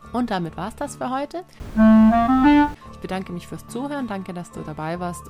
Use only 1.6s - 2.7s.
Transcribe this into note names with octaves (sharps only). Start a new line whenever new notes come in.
A3
A#3
C4
D4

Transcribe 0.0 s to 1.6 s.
Und damit war es das für heute.